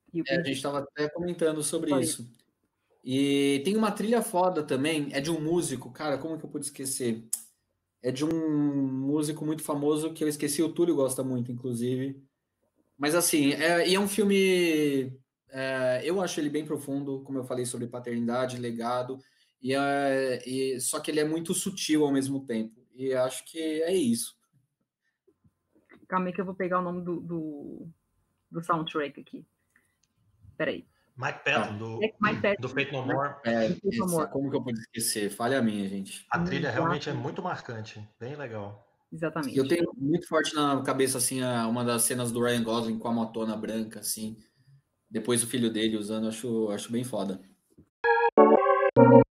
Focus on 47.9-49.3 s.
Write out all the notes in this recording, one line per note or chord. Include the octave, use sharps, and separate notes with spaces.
A#4 G#5
A3 D4 F#4 A4 C#5
G4 C5 C#5
B2 A#3 C4 C#4 A#4